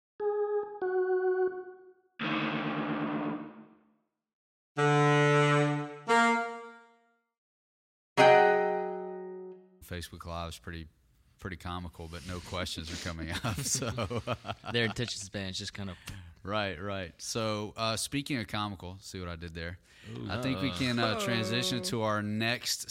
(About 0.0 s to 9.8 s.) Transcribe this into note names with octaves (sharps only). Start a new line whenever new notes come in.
G#4
F#4
D2 D#3
D3
A#3
F#3 G#4 D#5 F#5 G5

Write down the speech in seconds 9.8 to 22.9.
Facebook Live. is pretty pretty comical, but no questions are coming up. So their attention span is just kind of right, right. So uh, speaking of comical, see what I did there. Ooh. I think we can uh, transition to our next